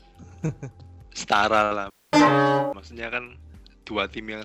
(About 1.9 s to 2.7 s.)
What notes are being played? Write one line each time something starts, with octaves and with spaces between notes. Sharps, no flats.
D4
A#2
C#3